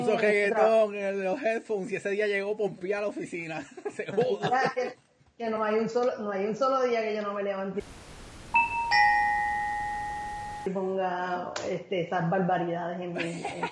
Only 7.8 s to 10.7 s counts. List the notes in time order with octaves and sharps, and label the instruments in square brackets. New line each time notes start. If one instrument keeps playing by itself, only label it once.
[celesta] A#5 E7
[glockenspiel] G#5 A#6 B6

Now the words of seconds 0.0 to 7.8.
Se puso reggaetón en los headphones y ese día llegó Pompía a la oficina. Se que, que no hay un solo, no hay un solo día que yo no me levante